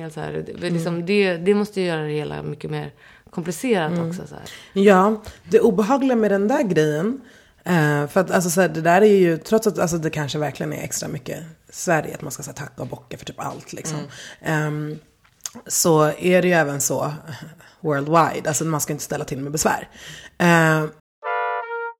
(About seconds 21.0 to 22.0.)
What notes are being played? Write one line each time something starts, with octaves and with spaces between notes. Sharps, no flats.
A4 B4 D5 F5
A#4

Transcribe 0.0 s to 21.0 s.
Eller så här. Det, liksom, det, det måste ju göra det hela mycket mer komplicerat också. Så här. Ja, det obehagliga med den där grejen. Eh, för att alltså, så här, det där är ju, trots att alltså, det kanske verkligen är extra mycket Sverige, att man ska så här, tacka och bocka för typ allt liksom. Ehm, så är det ju även så worldwide, alltså man ska inte ställa till med besvär. Eh,